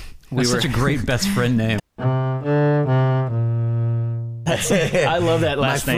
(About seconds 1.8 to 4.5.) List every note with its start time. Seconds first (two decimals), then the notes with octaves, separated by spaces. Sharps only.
1.99 C3
2.43 D3
2.87 C3
3.31 A#2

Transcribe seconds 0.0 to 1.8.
we That's were such a great best friend name.